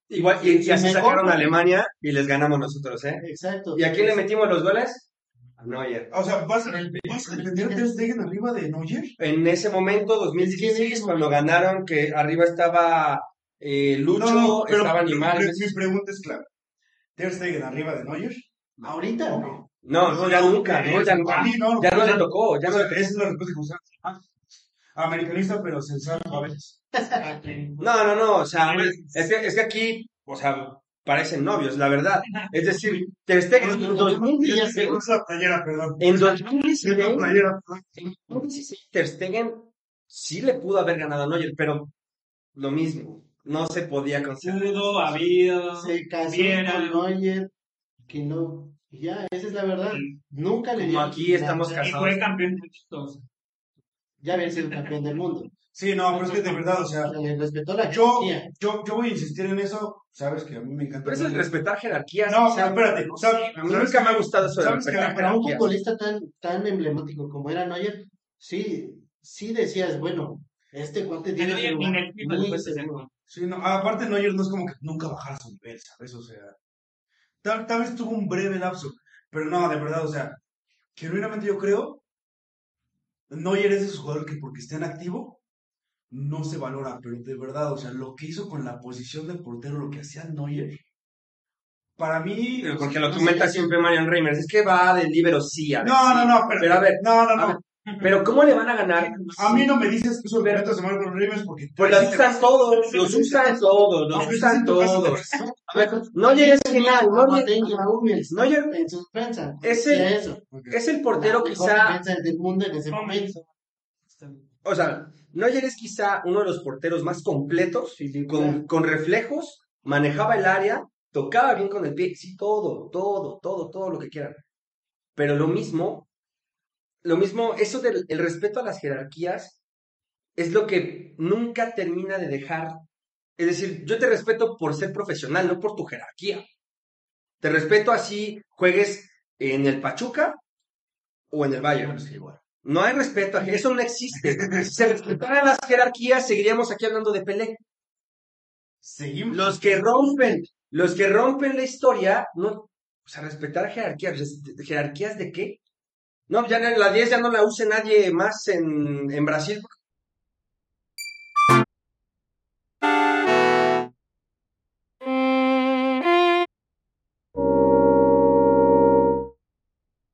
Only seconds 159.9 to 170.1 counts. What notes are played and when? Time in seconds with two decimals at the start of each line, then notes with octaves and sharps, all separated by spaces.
160.98 D7
161.36 D6
161.49 C3 A3 F4
162.82 D4 G4 G#4 F5 F#5 A5
163.24 B2 E3 A3 F#4
165.04 C4
166.03 F4
167.37 C2 C#4 A#4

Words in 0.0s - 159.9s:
Igual, y, y así Mejor. sacaron a Alemania y les ganamos nosotros, ¿eh? Exacto. ¿Y a quién le metimos los goles? A Neuer. o sea, ¿vas a, vas a defender Ter Stegen arriba de Neuer? En ese momento, 2016, Es que- cuando ganaron, que arriba estaba eh, Lucho, No, no, pero estaba Messi. mi pregunta es clara. ¿Ter Stegen arriba de Neuer? Ahorita no. No, no, ya nunca, no, ya nunca. A mí no, Ya no le tocó, ya no esa es la respuesta que usas. Ah, Americanista, pero sensato a veces. No, no, no, o sea, es que, es que aquí, o sea, parecen novios, la verdad. Es decir, Ter Stegen en 2016, Es la playera, perdón. en Es la 2016, playera. en 2016, Ter Stegen sí le pudo haber ganado a Neuer, pero lo mismo, no se podía conseguir. pudo, habido, Se casó con Neuer, que no. Ya, esa es la verdad. Nunca le Como dio aquí la estamos chance. Y fue campeón de. Ya había sido campeón del mundo. Sí, no, pero es que de verdad, o sea, O sea, le respetó la yo, jerarquía. yo, yo voy a insistir en eso. Sabes que a mí me encanta. Pero eso es respetar jerarquías. No, o sea, espérate, ¿sabes? sé, a mí ¿sabes nunca me ha gustado eso de respetar Para un futbolista tan, tan emblemático como era Neuer, sí, sí decías, bueno, este cuate tiene muy seguro. Sí, no, aparte Neuer no es como que nunca bajara su nivel, ¿sabes? O sea, tal, tal vez tuvo un breve lapso, pero no, de verdad, o sea, genuinamente yo creo, Neuer es ese jugador que porque está en activo, no se valora, pero de verdad, o sea, lo que hizo con la posición de portero, lo que hacía Neuer, para mí... Pero Porque lo comenta siempre Marian Reimers. Es que va del libero sí, a ver, No, no, no, pero, Pero a ver, no, no, no. ver, Pero ¿cómo le van a ganar? A mí no me dices que esos retos de Marco Reyes porque... Pues los usan todos, los usan todos, los usan todos. A ver, es genial, Neuer, Boateng, Raúl, Neuer en su defensa. Ese- Decía eso. es el portero quizá, del mundo en ese momento. o sea, Neuer es quizá uno de los porteros más completos, con, con reflejos, manejaba el área, tocaba bien con el pie, sí, todo, todo, todo, todo lo que quieran. Pero lo mismo, lo mismo, eso del el respeto a las jerarquías es lo que nunca termina de dejar. Es decir, yo te respeto por ser profesional, no por tu jerarquía. Te respeto así, juegues en el Pachuca o en el Bayern. No hay respeto, eso no existe. Si se respetaran las jerarquías, seguiríamos aquí hablando de Pelé. Seguimos. Los que rompen, los que rompen la historia, no, o sea, respetar jerarquías, jerarquías de qué? No, ya la 10 ya no la use nadie más en, en Brasil.